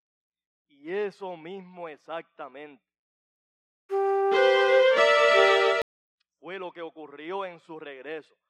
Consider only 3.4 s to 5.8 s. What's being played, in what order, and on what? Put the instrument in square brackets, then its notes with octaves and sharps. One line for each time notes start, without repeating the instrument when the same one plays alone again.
[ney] G4
[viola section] B4 C5
A#4 D5 E5
[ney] G4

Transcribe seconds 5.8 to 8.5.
fue lo que ocurrió en su regreso,